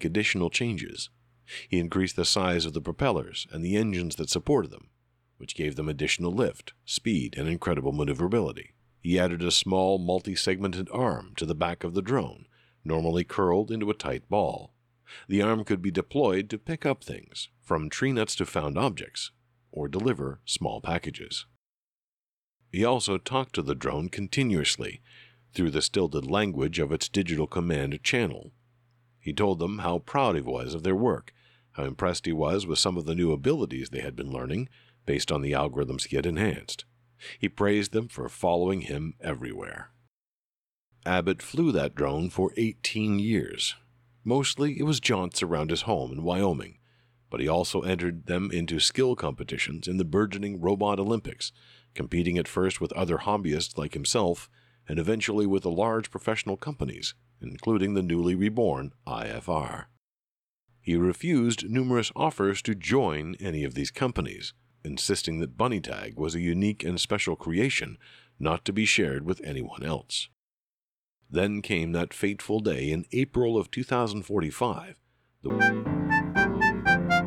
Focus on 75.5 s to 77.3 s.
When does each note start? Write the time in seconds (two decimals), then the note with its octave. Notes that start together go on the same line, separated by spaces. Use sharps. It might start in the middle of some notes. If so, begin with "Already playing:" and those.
Already playing: A2 G3 B3
75.60 G5
75.85 G1 F2 D3
76.10 A5
76.36 B1 A2 G3 G5
76.61 A5
76.85 G1 F2 D3 F3 G5
77.10 F5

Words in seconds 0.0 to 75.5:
additional changes. He increased the size of the propellers and the engines that supported them, which gave them additional lift, speed, and incredible maneuverability. He added a small multi segmented arm to the back of the drone, normally curled into a tight ball. The arm could be deployed to pick up things, from tree nuts to found objects, or deliver small packages. He also talked to the drone continuously through the stilted language of its digital command channel. He told them how proud he was of their work, how impressed he was with some of the new abilities they had been learning based on the algorithms he had enhanced. He praised them for following him everywhere. Abbott flew that drone for 18 years. Mostly it was jaunts around his home in Wyoming, but he also entered them into skill competitions in the burgeoning Robot Olympics, competing at first with other hobbyists like himself and eventually with the large professional companies, including the newly reborn IFR. He refused numerous offers to join any of these companies, insisting that Bunny Tag was a unique and special creation not to be shared with anyone else. Then came that fateful day in April of 2045, the